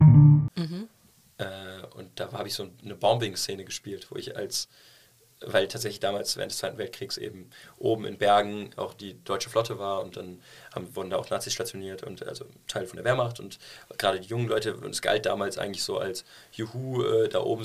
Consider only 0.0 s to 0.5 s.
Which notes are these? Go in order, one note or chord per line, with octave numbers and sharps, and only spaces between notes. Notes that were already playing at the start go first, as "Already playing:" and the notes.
D#3
A#2
D3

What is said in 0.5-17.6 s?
Mhm. Äh, und da habe ich so eine Bombing-Szene gespielt, wo ich als, weil tatsächlich damals während des Zweiten Weltkriegs eben oben in Bergen auch die deutsche Flotte war und dann haben, wurden da auch Nazis stationiert und also Teil von der Wehrmacht und gerade die jungen Leute, und es galt damals eigentlich so als, juhu, äh, da oben